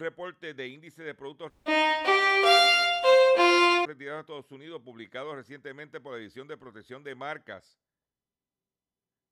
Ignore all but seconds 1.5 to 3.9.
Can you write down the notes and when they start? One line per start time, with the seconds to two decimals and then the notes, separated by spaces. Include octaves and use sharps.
1.67 D#4
2.05 G4
2.44 F5
3.03 C5
3.36 F4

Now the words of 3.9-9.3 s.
retirados de Estados Unidos publicado recientemente por la División de Protección de Marcas,